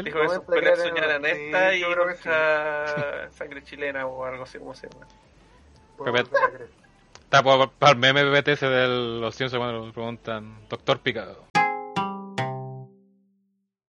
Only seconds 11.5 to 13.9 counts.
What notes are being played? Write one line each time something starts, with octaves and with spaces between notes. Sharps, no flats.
C4 G#4
G3
C3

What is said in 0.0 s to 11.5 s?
Dijo peleas creer en esta Sí, y yo creo que contra sangre chilena o algo así como se llama. Está por, para el meme PPT de los Simpsons cuando le preguntan, Doctor Picado.